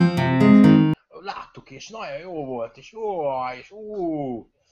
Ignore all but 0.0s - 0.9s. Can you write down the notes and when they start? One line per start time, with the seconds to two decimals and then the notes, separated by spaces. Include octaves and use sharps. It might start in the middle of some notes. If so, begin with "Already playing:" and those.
Already playing: F3 C4
0.17 C3
0.40 G#3
0.64 D#3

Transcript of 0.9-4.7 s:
láttuk, és nagyon jó volt, és ó, és ú,